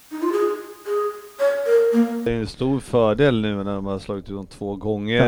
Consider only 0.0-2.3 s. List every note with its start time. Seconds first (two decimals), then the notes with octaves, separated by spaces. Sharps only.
0.12 D#4
0.22 F4
0.32 G#4
0.87 G#4
1.39 C#5
1.66 A#4
1.93 A#3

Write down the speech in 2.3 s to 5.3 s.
det är en stor fördel nu när de har slagit ut dem två gånger.